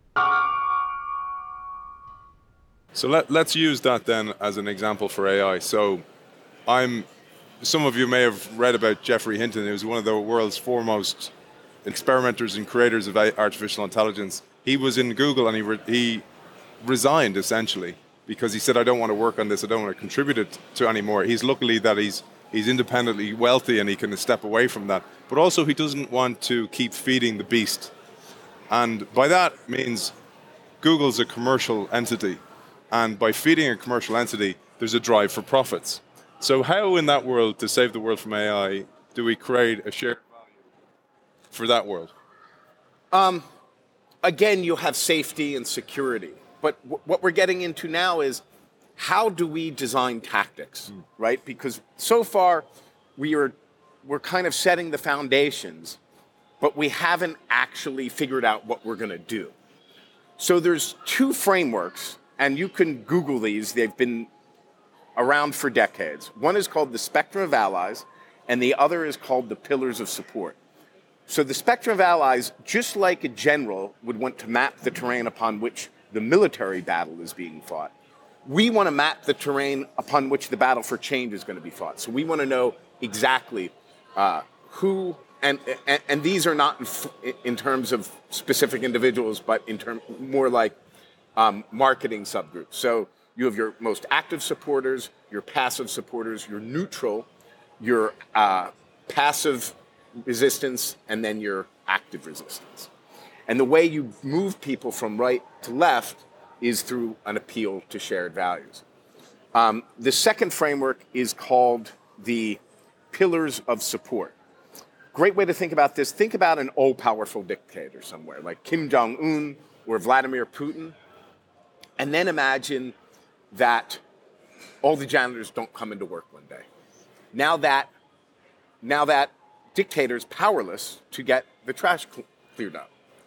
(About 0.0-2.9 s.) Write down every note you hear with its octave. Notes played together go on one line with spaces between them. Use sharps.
F#5 C#6 D6 F6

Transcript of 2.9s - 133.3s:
So let, let's use that then as an example for AI. So I'm, some of you may have read about Geoffrey Hinton, who's one of the world's foremost experimenters and creators of artificial intelligence. He was in Google and he, re, he resigned essentially because he said, I don't want to work on this, I don't want to contribute it to anymore. He's luckily that he's he's independently wealthy and he can step away from that. But also he doesn't want to keep feeding the beast. And by that means Google's a commercial entity. And by feeding a commercial entity, there's a drive for profits. So how in that world to save the world from AI do we create a shared value for that world? Um, again, you have safety and security. But w- what we're getting into now is how do we design tactics, mm. right? Because so far we are we're kind of setting the foundations, but we haven't actually figured out what we're going to do. So there's two frameworks, and you can Google these. They've been around for decades. One is called the Spectrum of Allies, and the other is called the Pillars of Support. So the Spectrum of Allies, just like a general would want to map the terrain upon which the military battle is being fought, we want to map the terrain upon which the battle for change is going to be fought. So we want to know exactly uh, who, and, and, and these are not in, in, terms of specific individuals, but in term more like um, marketing subgroups. So you have your most active supporters, your passive supporters, your neutral, your uh, passive resistance, and then your active resistance. And the way you move people from right to left is through an appeal to shared values. Um, the second framework is called the pillars of support. Great way to think about this think about an all powerful dictator somewhere, like Kim Jong un or Vladimir Putin, and then imagine that all the janitors don't come into work one day. Now that, now that dictator is powerless to get the trash cl- cleared up.